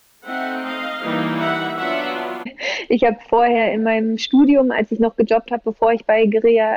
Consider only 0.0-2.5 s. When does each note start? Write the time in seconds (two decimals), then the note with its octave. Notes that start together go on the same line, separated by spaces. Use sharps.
0.25 A3 C4 D#4 E5 F#5
0.63 D#5 F5
1.02 E3 G3 A#3 D#4
1.39 E5 F#5
1.78 F#3 B3 D4 F4 E5 F#5